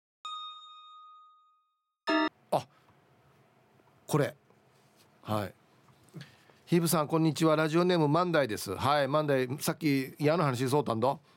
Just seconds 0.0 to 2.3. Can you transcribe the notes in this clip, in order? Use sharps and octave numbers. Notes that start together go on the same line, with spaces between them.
D#6
D#4 G4 E5 A#5 D#6 A6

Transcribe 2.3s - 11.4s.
あこれ。はい。ヒブさんこんにちは。ラジオネーム万代です。はい。万代さっき嫌な話そうたんだ